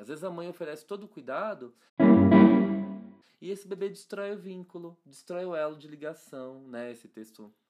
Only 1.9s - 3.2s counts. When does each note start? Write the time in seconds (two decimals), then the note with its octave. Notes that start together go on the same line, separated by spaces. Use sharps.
2.00 G3 A#3 C#4 E4
2.16 G2
2.32 G3 A#3 C#4 E4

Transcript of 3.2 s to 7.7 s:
e esse bebê destrói o vínculo, destrói o elo de ligação, né? Esse texto